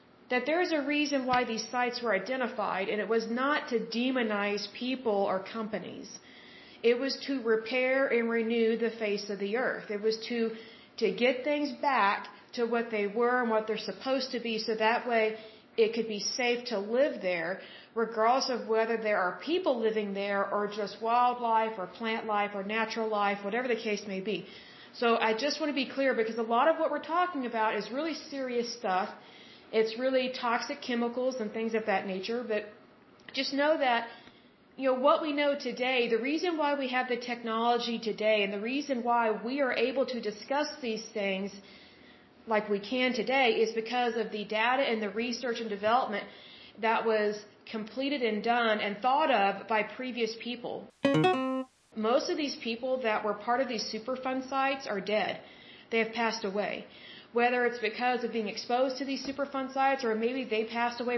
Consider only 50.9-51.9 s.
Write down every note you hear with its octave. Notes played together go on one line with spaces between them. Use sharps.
C#4
D#3
F#4
C4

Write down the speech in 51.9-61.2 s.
Most of these people that were part of these Superfund sites are dead. They have passed away. Whether it's because of being exposed to these Superfund sites or maybe they passed away